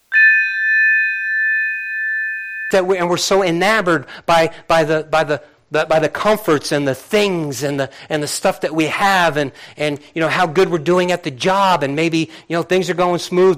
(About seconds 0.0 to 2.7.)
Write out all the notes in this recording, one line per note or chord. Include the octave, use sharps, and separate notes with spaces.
G6 A6 D#7